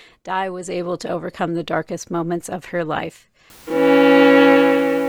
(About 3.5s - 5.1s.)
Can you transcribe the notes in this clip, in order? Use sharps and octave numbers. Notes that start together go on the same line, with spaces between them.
E3 C#4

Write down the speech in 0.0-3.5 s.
Di was able to overcome the darkest moments of her life.